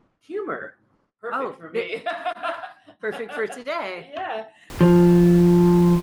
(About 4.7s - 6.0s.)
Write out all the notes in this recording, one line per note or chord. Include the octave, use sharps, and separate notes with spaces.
F3